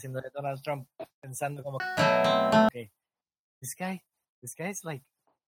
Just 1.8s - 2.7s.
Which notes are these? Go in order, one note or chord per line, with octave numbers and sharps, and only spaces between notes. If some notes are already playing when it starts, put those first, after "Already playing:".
Already playing: F#4
B2 F#3 A3 E4
C4
A3